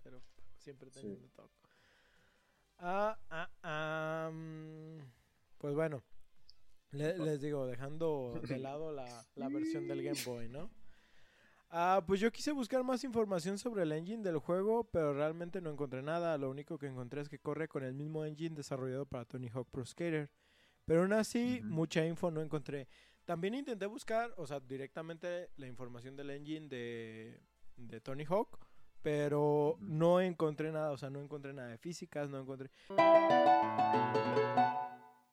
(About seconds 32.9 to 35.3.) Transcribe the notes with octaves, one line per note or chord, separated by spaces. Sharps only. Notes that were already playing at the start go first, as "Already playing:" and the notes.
Already playing: G3
E4 E5 G5
E5 G5
B3 D5 F#5
F#5 A5
A2
F#5 A5
B2 A4 C#5
A4 C#5
B2
B4
A4 C#5
B3 F#5 A5